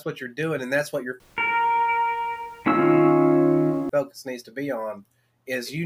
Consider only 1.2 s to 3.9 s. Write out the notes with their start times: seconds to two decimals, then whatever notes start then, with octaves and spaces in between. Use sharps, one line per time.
1.38 A#4
2.66 D#3 C#4 F4 E6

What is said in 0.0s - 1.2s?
what you're doing, and that's what your